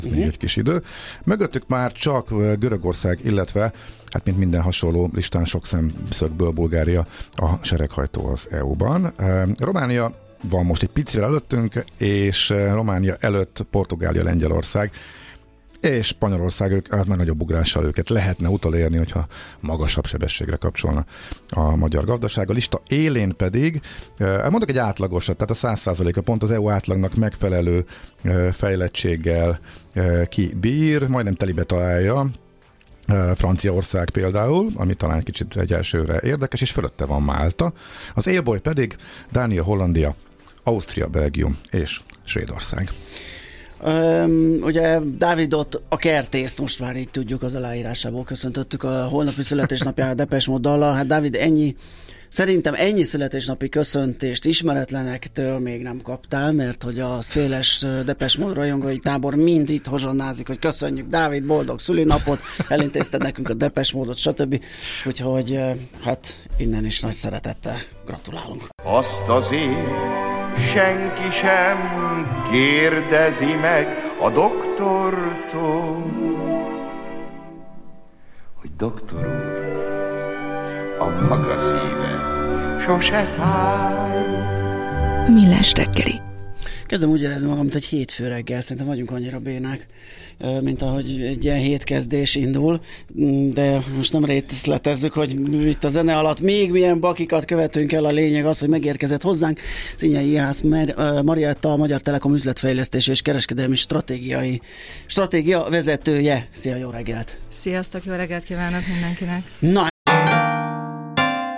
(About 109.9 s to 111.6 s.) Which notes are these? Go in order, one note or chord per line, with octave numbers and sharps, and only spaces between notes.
D#3 E3 F#3 D4
A#3 G5
C4 D5 F5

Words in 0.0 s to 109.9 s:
uh-huh. még egy kis idő. Mögöttük már csak Görögország, illetve hát mint minden hasonló listán sok szemszögből Bulgária a sereghajtó az EU-ban. Románia van most egy picivel előttünk, és Románia előtt Portugália, Lengyelország és Spanyolország ők, hát már nagyobb ugrással őket lehetne utolérni, hogyha magasabb sebességre kapcsolna a magyar gazdaság. A lista élén pedig, mondok egy átlagosat, tehát a 100% a pont az EU átlagnak megfelelő fejlettséggel ki bír, majdnem telibe találja, Franciaország például, ami talán kicsit egy elsőre érdekes, és fölötte van Málta. Az élboly pedig Dánia, Hollandia, Ausztria, Belgium és Svédország. Um, ugye Dávidot, a kertészt most már így tudjuk az aláírásából köszöntöttük a holnapi születésnapjára Depes Moddallal. Hát Dávid, ennyi Szerintem ennyi születésnapi köszöntést ismeretlenektől még nem kaptál, mert hogy a széles Depes Mód rajongói tábor mind itt hozsonnázik, hogy köszönjük Dávid, boldog szülinapot, elintézted nekünk a Depes Módot, stb. Úgyhogy hát innen is nagy szeretettel gratulálunk. Azt azért senki sem kérdezi meg a doktortól, hogy doktor úr, a maga szíve sose fáj. Millás reggeli. Kezdem úgy érezni magam, mint egy hétfő reggel, szerintem vagyunk annyira bénák, mint ahogy egy ilyen hétkezdés indul, mm, de most nem részletezzük, hogy itt a zene alatt még milyen bakikat követünk el, a lényeg az, hogy megérkezett hozzánk Szinyei Ihász Marietta, a Magyar Telekom üzletfejlesztés és kereskedelmi stratégiai stratégia vezetője. Szia, jó reggelt! Sziasztok, jó reggelt kívánok mindenkinek! Na,